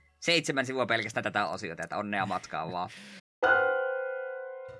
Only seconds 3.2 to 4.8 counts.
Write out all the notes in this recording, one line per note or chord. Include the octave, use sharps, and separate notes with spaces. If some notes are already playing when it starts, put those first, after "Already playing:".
B4 C5 F#5 G5 F6 F#6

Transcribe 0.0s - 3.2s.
seitsemän sivua pelkästään tätä osiota, että onnea matkaa vaan.